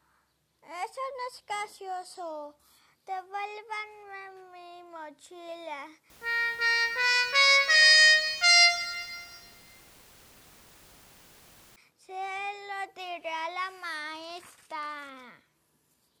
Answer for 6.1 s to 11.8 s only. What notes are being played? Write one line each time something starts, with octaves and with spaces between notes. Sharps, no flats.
A#4
A#4
B4
C#5
D#5
F5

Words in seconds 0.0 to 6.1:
Eso no es gracioso. Devuélvanme mi mochila.